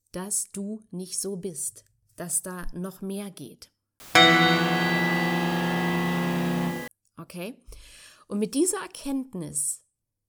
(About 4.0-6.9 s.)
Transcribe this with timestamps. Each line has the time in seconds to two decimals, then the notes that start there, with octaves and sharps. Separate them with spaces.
4.15 E3 F3 B3 F#5 G#6 B6 G7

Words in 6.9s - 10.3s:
Okay? Und mit dieser Erkenntnis